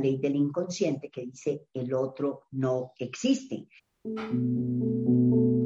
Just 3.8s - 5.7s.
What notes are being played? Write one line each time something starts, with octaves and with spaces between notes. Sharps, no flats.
A3
B2
B2
A3
B2
A3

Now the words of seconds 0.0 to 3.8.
ley del inconsciente que dice, el otro no existe.